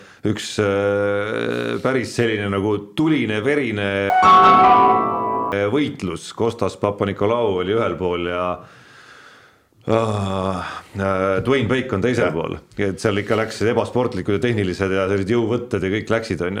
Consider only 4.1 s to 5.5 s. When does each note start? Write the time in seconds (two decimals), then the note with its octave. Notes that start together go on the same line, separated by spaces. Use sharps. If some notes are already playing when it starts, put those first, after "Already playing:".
Already playing: F#5
4.23 C#6 E6
4.43 C#6 E6
4.63 B5 D6